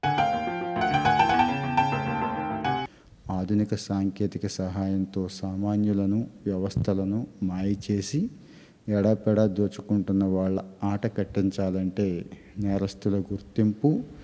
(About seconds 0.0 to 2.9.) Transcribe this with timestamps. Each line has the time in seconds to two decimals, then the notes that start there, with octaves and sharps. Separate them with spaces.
0.03 D3 F#5 G#5
0.18 F1 F5 G5
0.33 D#2
0.47 F3
0.61 F3
0.76 D2
0.81 F#5
0.91 D3 G5
1.05 D2 F#5 G#5
1.19 E3 G5 A5
1.29 F#5 G#5
1.34 E2
1.39 G5 A5
1.48 C#3
1.63 E2
1.77 C#3 G5 A5
1.92 F1
2.06 D#2
2.21 F1
2.36 D#3
2.50 D2
2.64 C3 F#5 G#5